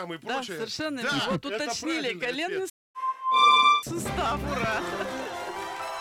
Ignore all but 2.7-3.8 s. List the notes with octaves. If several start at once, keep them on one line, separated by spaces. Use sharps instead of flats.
C6
D6